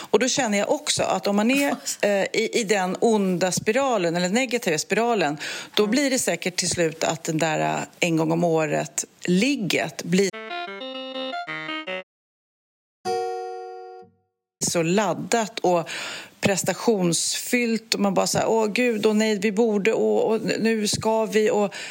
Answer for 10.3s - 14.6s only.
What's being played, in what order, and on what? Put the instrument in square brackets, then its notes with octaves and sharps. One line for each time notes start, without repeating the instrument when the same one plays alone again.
[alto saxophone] A3
F4
G3
C4
C4
C4
F5
D#3
D#4
F#3
[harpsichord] F#4 A#4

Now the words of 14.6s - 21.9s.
så laddat och prestationsfyllt och man bara säger åh gud, och nej, vi borde och, och, nu ska vi och